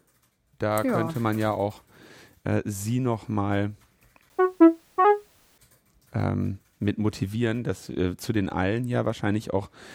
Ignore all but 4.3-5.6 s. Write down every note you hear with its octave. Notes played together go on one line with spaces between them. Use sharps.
F#4
E4
F#4
G#4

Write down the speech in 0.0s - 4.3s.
Da ja. könnte man ja auch äh, sie noch mal